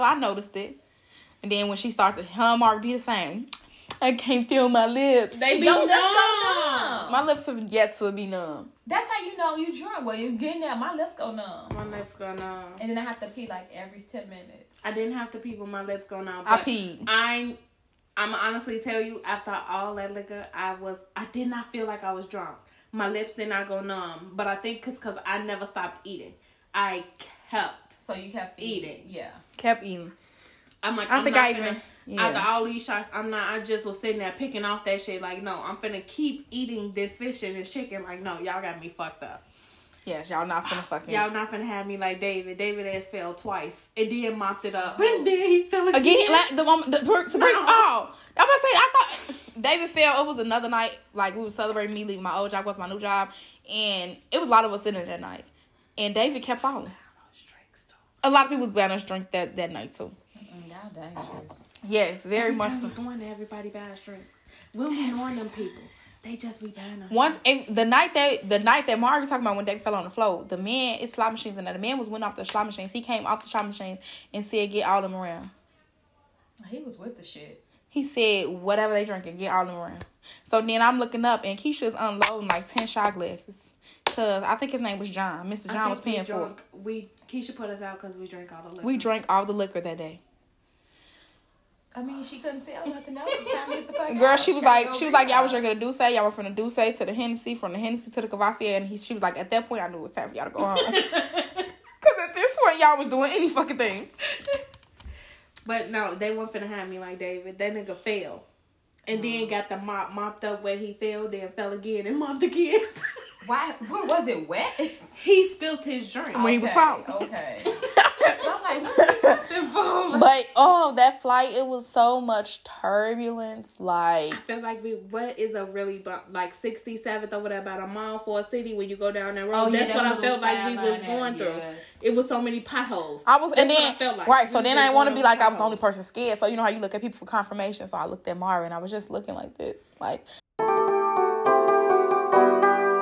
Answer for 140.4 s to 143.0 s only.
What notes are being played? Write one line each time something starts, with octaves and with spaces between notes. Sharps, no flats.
A3 E4 A4
G4
A4
G4
F#4
A3 C4 E4 G4
G4
F#4
G4
G3 B3 E4 F#4
G4